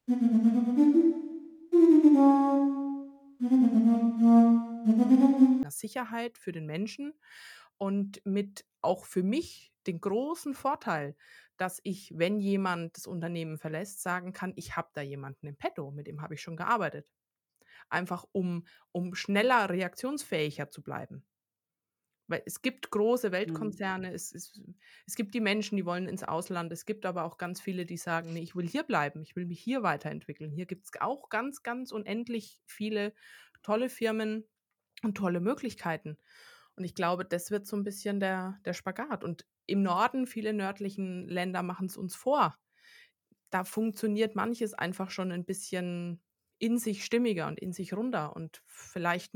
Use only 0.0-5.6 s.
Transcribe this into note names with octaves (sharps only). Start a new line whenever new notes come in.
B3
A#3
A3
A#3
B3
B3
D4
E4
F4
E4
D#4
D4
C#4
B3
C4
A#3
A3
A#3
A#3
A3
B3
C4
C#4
C4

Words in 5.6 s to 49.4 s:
einer Sicherheit für den Menschen und mit auch für mich den großen Vorteil, dass ich, wenn jemand das Unternehmen verlässt, sagen kann, ich habe da jemanden im Petto, mit dem habe ich schon gearbeitet einfach um, um schneller reaktionsfähiger zu bleiben. Weil es gibt große Mhm. Weltkonzerne, es, es, es gibt die Menschen, die wollen ins Ausland, es gibt aber auch ganz viele, die sagen, nee, ich will hier bleiben, ich will mich hier weiterentwickeln. Hier gibt es auch ganz, ganz unendlich viele tolle Firmen und tolle Möglichkeiten. Und ich glaube, das wird so ein bisschen der, der Spagat. Und im Norden, viele nördlichen Länder machen es uns vor. Da funktioniert manches einfach schon ein bisschen in sich stimmiger und in sich runder. Und vielleicht